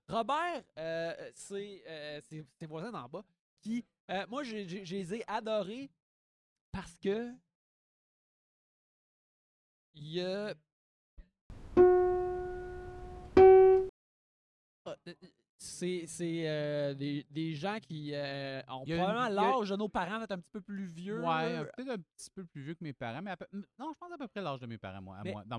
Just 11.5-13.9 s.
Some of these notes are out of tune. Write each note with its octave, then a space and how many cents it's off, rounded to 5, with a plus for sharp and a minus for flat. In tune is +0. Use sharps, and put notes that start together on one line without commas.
F#4 -35
F#4 +40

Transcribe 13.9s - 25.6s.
Ah, euh, C'est c'est, euh, des, des gens qui euh, ont probablement a- l'âge de nos parents, d'être un petit peu plus vieux. Ouais, un- peut-être un petit peu plus vieux que mes parents, mais peu- non, je pense à peu près l'âge de mes parents, moi, à Mais- moi, dans